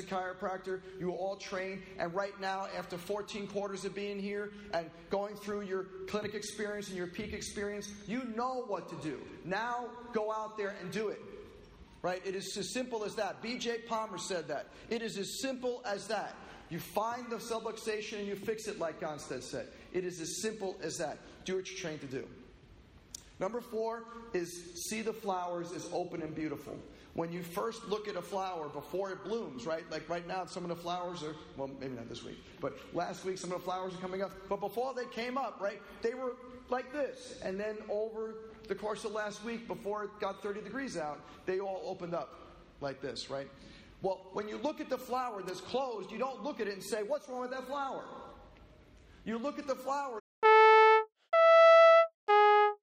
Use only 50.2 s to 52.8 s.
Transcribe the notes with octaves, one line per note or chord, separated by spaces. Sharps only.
A4
E5
G#4